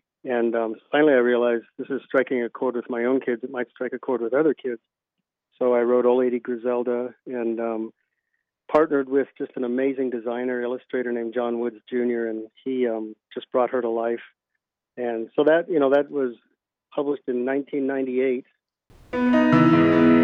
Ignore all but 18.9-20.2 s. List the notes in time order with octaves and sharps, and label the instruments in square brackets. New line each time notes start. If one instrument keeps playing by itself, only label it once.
[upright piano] B3
D#4
E3
G#2
B3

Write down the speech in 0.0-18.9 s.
and um, finally, I realized this is striking a chord with my own kids. It might strike a chord with other kids. So I wrote Old Lady Griselda and um, partnered with just an amazing designer, illustrator named John Woods Jr., and he um, just brought her to life. And so that, you know, that was published in 1998,